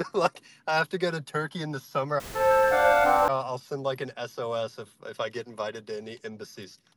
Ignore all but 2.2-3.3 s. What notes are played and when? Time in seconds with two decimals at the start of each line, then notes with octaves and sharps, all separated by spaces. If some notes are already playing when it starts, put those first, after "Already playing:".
2.35 A4 C5
2.71 D4 F5 F#5
3.05 C4 D4 B4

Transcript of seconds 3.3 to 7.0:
I'll, I'll send like an SOS if if I get invited to any embassies.